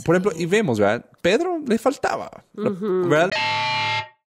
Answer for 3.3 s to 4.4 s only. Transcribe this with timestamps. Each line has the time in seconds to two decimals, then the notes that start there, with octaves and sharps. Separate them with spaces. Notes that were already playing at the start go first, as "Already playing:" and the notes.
3.32 D#5 A5